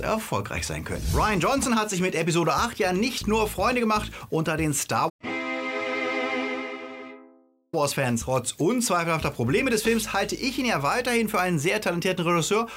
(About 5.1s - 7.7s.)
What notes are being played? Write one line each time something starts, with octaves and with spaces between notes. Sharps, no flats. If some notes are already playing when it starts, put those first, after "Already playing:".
C4 E4 G#4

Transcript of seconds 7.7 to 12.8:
Wars-Fans. Trotz unzweifelhafter Probleme des Films halte ich ihn ja weiterhin für einen sehr talentierten Regisseur